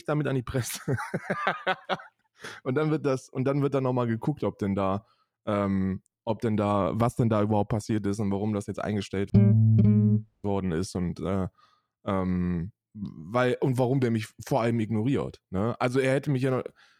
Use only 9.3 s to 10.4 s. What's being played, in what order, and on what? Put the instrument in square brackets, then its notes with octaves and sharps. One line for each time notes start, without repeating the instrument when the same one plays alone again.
[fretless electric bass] A2 G3
G3
G#3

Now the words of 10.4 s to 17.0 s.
worden ist und äh, ähm, weil, und warum der mich vor allem ignoriert. Ne? Also er hätte mich ja noch,